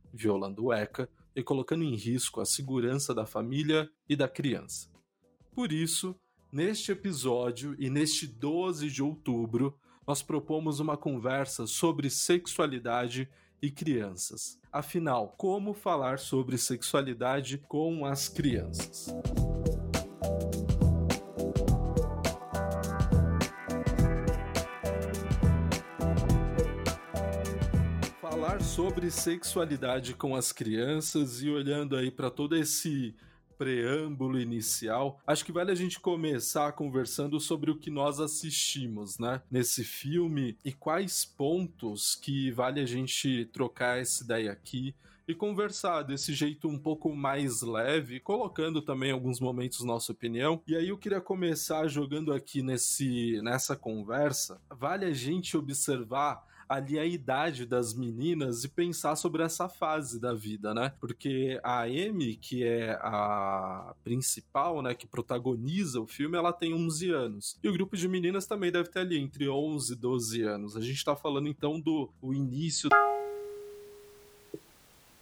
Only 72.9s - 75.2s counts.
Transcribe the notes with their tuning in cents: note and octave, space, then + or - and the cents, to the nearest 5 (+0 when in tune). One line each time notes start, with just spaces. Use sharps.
G#4 -15 F5 +0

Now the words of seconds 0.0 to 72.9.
violando o ECA e colocando em risco a segurança da família e da criança. Por isso, neste episódio e neste 12 de outubro, nós propomos uma conversa sobre sexualidade e crianças. Afinal, como falar sobre sexualidade com as crianças? Falar sobre sexualidade com as crianças e olhando aí para todo esse preâmbulo inicial, acho que vale a gente começar conversando sobre o que nós assistimos, né, nesse filme e quais pontos que vale a gente trocar essa ideia aqui e conversar desse jeito um pouco mais leve, colocando também alguns momentos nossa opinião. E aí eu queria começar jogando aqui nesse nessa conversa, vale a gente observar ali a idade das meninas e pensar sobre essa fase da vida, né? Porque a Amy, que é a principal, né, que protagoniza o filme, ela tem 11 anos. E o grupo de meninas também deve ter ali entre 11 e 12 anos. A gente tá falando então do o início